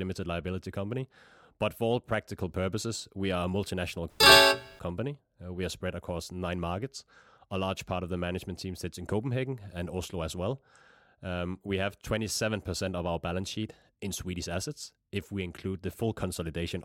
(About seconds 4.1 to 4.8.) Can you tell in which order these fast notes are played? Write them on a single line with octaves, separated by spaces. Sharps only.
A4 C#4 G4 A3 C#5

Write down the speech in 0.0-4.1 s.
limited liability company. But for all practical purposes, we are a multinational